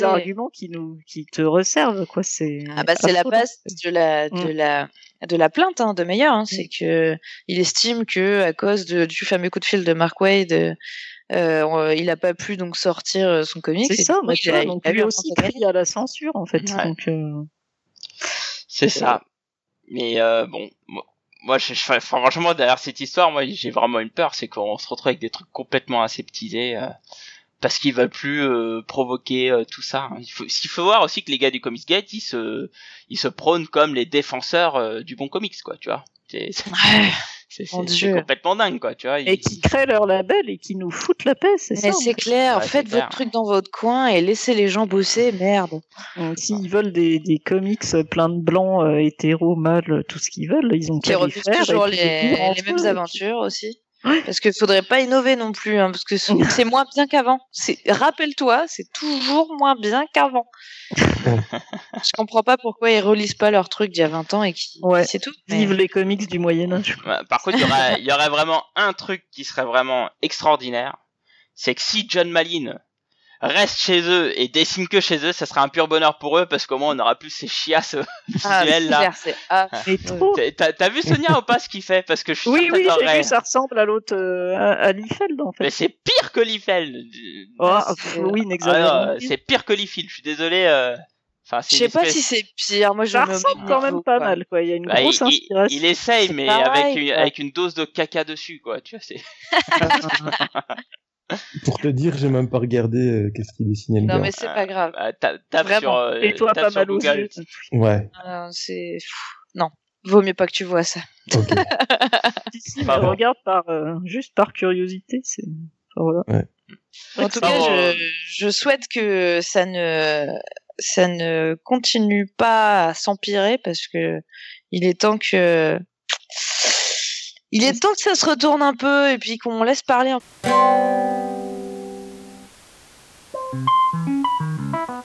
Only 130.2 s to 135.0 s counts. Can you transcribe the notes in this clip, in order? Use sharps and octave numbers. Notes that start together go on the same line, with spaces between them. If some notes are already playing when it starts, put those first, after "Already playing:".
G3 B3 C4
C5
C3
C6
E3
C#4
B5
D#3
C#2
E4
B3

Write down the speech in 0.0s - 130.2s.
arguments qui nous, qui te resservent, quoi. C'est. Ah bah c'est la base de la de Mm. la de la plainte hein, de Meyer, hein, c'est que il estime que à cause de, du fameux coup de fil de Mark Wade, euh, euh, il a pas pu donc sortir euh, son comics. C'est ça, mais il a- donc a lui aussi à la censure, en fait. Ouais. Donc, euh, C'est ça. Mais euh, bon, moi, moi, je, je- franchement, derrière cette histoire, moi, j'ai vraiment une peur, c'est qu'on se retrouve avec des trucs complètement aseptisés. Euh, parce qu'ils veulent plus euh, provoquer euh, tout ça. Il faut, il faut voir aussi que les gars du Comics Gate, ils se, ils se prônent comme les défenseurs euh, du bon comics, quoi, tu vois. C'est, c'est, Ouais, complètement dingue, quoi, tu vois. et Ils- qui créent leur label et qui nous foutent la paix, c'est ça. c'est clair, Ouais, c'est faites clair. votre truc dans votre coin et laissez les gens bosser, merde. Donc, S'ils veulent des, des comics plein de blancs, euh, hétéros, mâles, tout ce qu'ils veulent, ils ont qu'à les refusent faire. toujours et puis les les, mêmes aventures aussi. Parce qu'il faudrait pas innover non plus, hein, parce que c'est moins bien qu'avant. C'est rappelle-toi, c'est toujours moins bien qu'avant. Je comprends pas pourquoi ils relisent pas leurs trucs d'il y a 20 ans et qui Ouais. c'est tout. mais- Vive les comics du Moyen Âge. Ouais, Par contre, il y aurait, il y aurait vraiment un truc qui serait vraiment extraordinaire. C'est que si John Malin reste chez eux et dessine que chez eux, ça serait un pur bonheur pour eux parce qu'au moins on aura plus ces chiasses Ah, visuelles c'est là. ah. T'as- vu Sonia ou pas ce qu'il fait? Parce que je suis Oui, sûr oui, j'ai vu, ça ressemble à l'autre, euh, à, à Liefeld, en fait. Mais c'est pire que Liefeld. Oh, Ah, oui, Ah c'est pire que Liefeld. Je suis désolé. euh, Enfin, c'est Je sais pas si c'est pire. Moi, je Ça ressemble quand même pas quoi. mal, quoi. Il y a une Bah, grosse il, inspiration. il essaye, mais pareil, avec une, avec une dose de caca dessus, quoi. Tu vois, c'est. Pour te dire, j'ai même pas regardé euh, qu'est-ce qu'il dessinait le Non, gars. mais c'est pas grave. Ta- tape Vraiment. sur. euh, Et toi, pas mal aux Google. yeux. Ouais, Euh, c'est non. Vaut mieux pas que tu vois ça. ok. Si, si, regarde par, euh, juste par curiosité, c'est, enfin, voilà. En tout Ah cas, je, je souhaite que ça ne ça ne continue pas à s'empirer parce que il est temps que il est temps que ça se retourne un peu et puis qu'on laisse parler un